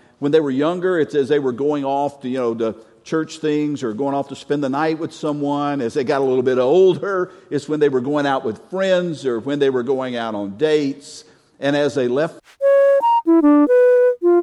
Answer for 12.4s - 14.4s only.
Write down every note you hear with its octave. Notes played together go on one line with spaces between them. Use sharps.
C#5
A#5
E4
D4
B4
F4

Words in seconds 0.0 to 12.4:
when they were younger, it's as they were going off to, you know, to church things or going off to spend the night with someone. As they got a little bit older, it's when they were going out with friends or when they were going out on dates. And as they left